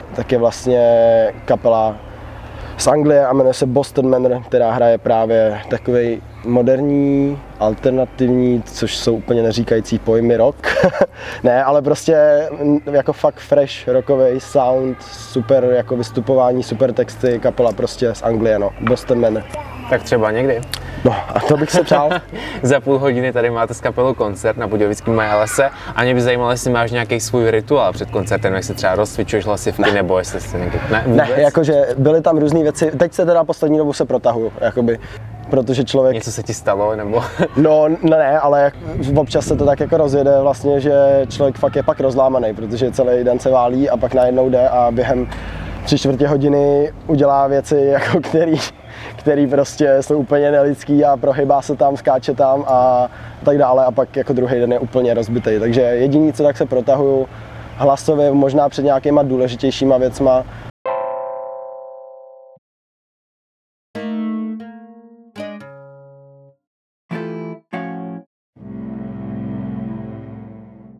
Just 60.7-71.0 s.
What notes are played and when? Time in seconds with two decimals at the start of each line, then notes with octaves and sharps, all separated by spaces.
60.86 C5 C#5 E5 G5 A5 B5
63.95 A3 A#3 D#4
64.60 A#3
65.36 G#3 D4 D#5
65.60 C#3
67.11 E3 A3 E4 F4 G4 A4
67.73 A2 F3 C#4 F#4 F5 F#5
68.58 C2 A2